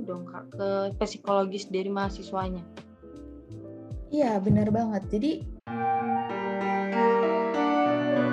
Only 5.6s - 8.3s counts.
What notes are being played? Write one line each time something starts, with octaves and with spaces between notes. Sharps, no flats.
A#2 G5
A#2 F#5
G5
A#5
G3
G3 G5
A#3 A#5
E4
D4 F#5
B2 D5
C#5
B2 B4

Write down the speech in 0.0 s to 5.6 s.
dong kak ke psikologis dari mahasiswanya. Iya benar banget. Jadi